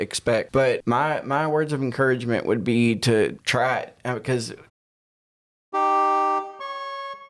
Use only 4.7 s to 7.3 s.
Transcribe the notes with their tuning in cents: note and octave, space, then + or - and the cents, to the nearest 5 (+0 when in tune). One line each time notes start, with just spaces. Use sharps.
D#4 -25 G4 +0
C#5 +0 C#6 -25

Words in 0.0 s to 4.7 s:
expect. But my my words of encouragement would be to try it uh, because